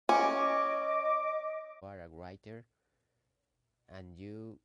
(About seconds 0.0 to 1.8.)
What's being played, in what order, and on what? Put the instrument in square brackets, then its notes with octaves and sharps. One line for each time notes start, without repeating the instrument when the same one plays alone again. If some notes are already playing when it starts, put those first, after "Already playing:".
[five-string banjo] C#4 [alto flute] D#5 [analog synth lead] D6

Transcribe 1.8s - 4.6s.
are a writer and you